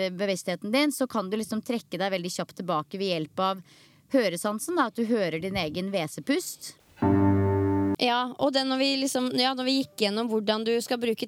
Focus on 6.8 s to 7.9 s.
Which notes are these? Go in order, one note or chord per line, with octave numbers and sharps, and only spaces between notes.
G2